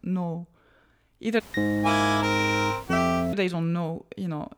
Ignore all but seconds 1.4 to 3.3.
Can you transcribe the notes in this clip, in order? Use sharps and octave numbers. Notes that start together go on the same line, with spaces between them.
G#2 A#6
A#3 E4 G#5
C4 A#4
F2 G4 E5